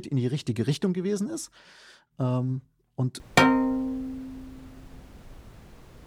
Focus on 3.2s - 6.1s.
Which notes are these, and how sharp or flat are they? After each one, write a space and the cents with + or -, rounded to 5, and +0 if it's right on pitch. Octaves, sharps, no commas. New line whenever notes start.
C4 +0 A#4 -15 D#5 +0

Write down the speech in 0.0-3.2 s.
in die richtige Richtung gewesen ist. Ähm, und